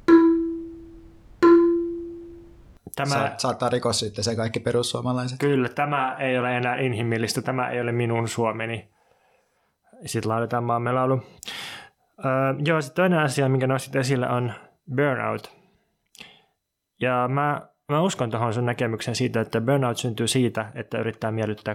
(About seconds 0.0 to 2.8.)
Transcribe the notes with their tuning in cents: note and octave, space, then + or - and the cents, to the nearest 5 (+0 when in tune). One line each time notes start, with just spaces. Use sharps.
E4 +10
F4 -45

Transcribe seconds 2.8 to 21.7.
Tämä, Sa- saattaa se kaikki perussuomalaiset. Kyllä, tämä ei ole enää inhimillistä, tämä ei ole minun Suomeni. Sitten lauletaan maamelaulu. Öö, joo, sitten toinen asia, minkä nostit esille, on burnout. Ja mä, mä uskon tuohon sun näkemykseen siitä, että burnout syntyy siitä, että yrittää miellyttää